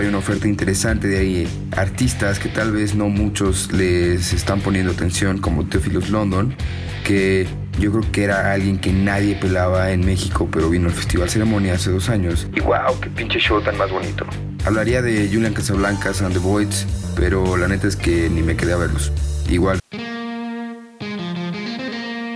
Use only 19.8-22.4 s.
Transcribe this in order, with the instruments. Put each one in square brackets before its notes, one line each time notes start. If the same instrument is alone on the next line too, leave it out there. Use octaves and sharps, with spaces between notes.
[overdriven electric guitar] G#3
A#3
G#3
F3
F3
G#3
A#3
C4
G#3
A#3